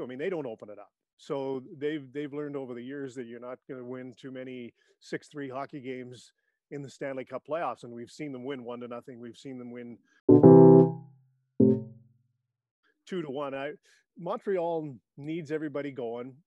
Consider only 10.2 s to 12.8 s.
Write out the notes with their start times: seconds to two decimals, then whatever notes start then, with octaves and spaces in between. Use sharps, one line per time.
10.29 B2 D3
10.43 C3 E3
11.60 A2 C3